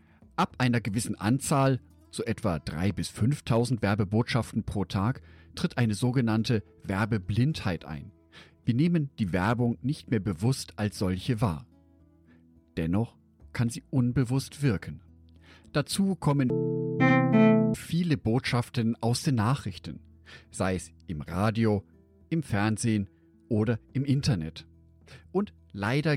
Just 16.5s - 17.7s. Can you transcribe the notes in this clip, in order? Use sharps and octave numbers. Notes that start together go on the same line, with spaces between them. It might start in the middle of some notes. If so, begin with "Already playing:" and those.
Already playing: C3 E3 B3 E4 A4
C3 E3 B3 C4 E4
A3